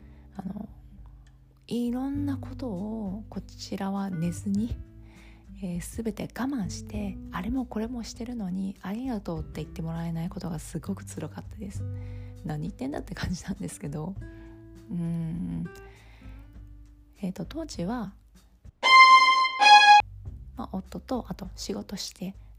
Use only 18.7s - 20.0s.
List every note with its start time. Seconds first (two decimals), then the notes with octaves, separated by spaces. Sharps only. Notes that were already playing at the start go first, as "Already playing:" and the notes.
18.84 C6
19.61 G#5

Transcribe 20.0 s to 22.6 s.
まあ、夫とあと仕事して、